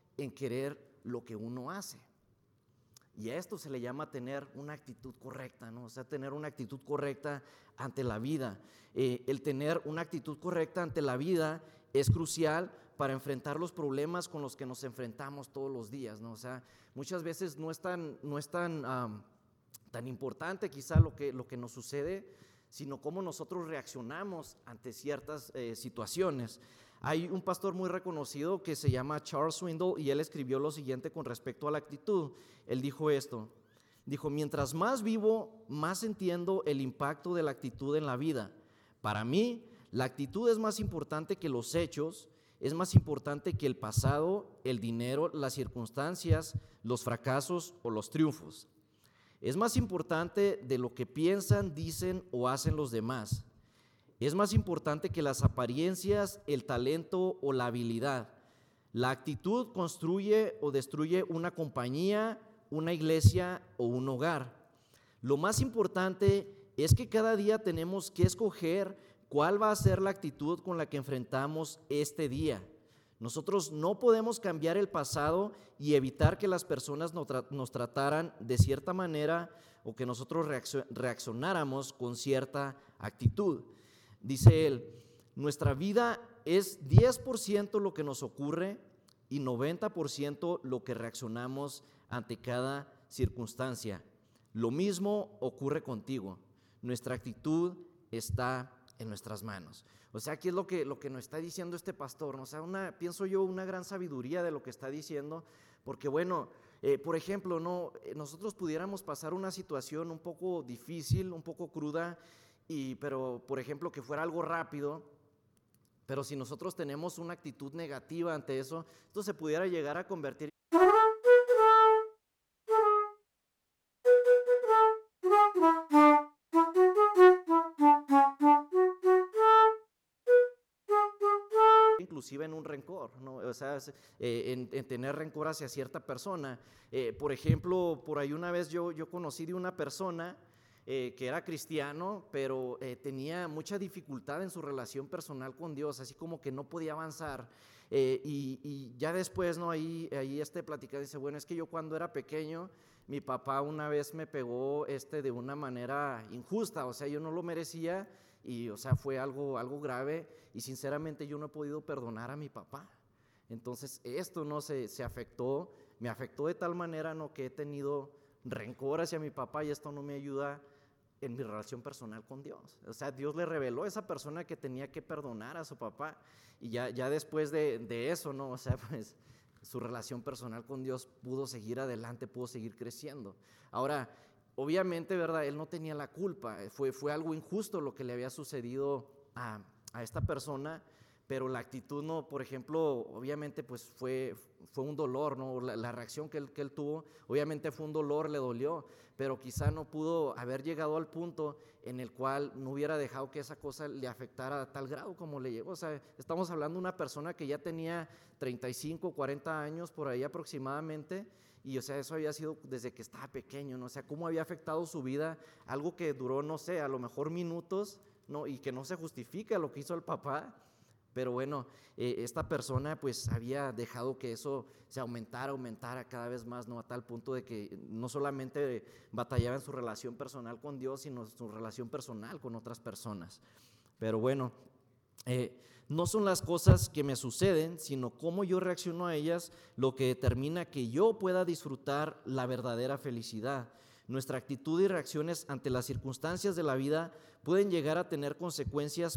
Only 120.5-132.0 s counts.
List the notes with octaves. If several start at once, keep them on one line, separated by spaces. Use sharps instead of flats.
E4
F#4
G#4
A4
B4
B4
A4
A4
G#4
B4
B4
B4
B4
A4
F#4
G#4
F#4
E4
D4
E4
F#4
G#4
F#4
E4
D4
C#4
D4
F#4
F#4
A4
B4
G#4
G#4
A4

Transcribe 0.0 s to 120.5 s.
en querer lo que uno hace. Y a esto se le llama tener una actitud correcta, ¿no? O sea, tener una actitud correcta ante la vida. Eh, el tener una actitud correcta ante la vida es crucial para enfrentar los problemas con los que nos enfrentamos todos los días, ¿no? O sea, muchas veces no es tan, no es tan, tan importante quizá lo que, lo que nos sucede, sino cómo nosotros reaccionamos ante ciertas eh, situaciones. Hay un pastor muy reconocido que se llama Charles Swindle y él escribió lo siguiente con respecto a la actitud. Él dijo esto, dijo, mientras más vivo, más entiendo el impacto de la actitud en la vida. Para mí, la actitud es más importante que los hechos es más importante que el pasado, el dinero, las circunstancias, los fracasos o los triunfos. Es más importante de lo que piensan, dicen o hacen los demás. Es más importante que las apariencias, el talento o la habilidad. La actitud construye o destruye una compañía, una iglesia o un hogar. Lo más importante es que cada día tenemos que escoger ¿Cuál va a ser la actitud con la que enfrentamos este día? Nosotros no podemos cambiar el pasado y evitar que las personas nos trataran de cierta manera o que nosotros reaccionáramos con cierta actitud. Dice él, nuestra vida es 10% lo que nos ocurre y 90% lo que reaccionamos ante cada circunstancia. Lo mismo ocurre contigo. Nuestra actitud está en nuestras manos. O sea, aquí es lo que, lo que nos está diciendo este pastor, o sea, una, pienso yo, una gran sabiduría de lo que está diciendo, porque bueno, eh, por ejemplo, no, eh, nosotros pudiéramos pasar una situación un poco difícil, un poco cruda, y, pero por ejemplo que fuera algo rápido, pero si nosotros tenemos una actitud negativa ante eso, esto se pudiera llegar a convertir